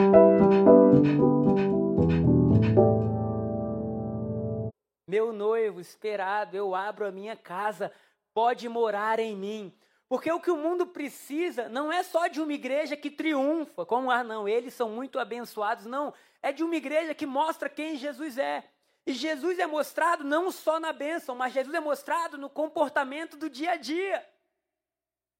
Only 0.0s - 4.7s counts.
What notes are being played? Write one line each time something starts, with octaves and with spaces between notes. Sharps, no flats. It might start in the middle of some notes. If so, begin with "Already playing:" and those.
Already playing: G3
E4 B4 E5
G3
B3 D4 B4 E5
D3
B3 G4
G3
B3 E4
E2
B2 G3 D4
A2
A3 G4 D5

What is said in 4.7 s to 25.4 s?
Meu noivo esperado, eu abro a minha casa, pode morar em mim. Porque o que o mundo precisa não é só de uma igreja que triunfa, como ah, não, eles são muito abençoados, não. É de uma igreja que mostra quem Jesus é. E Jesus é mostrado não só na bênção, mas Jesus é mostrado no comportamento do dia a dia.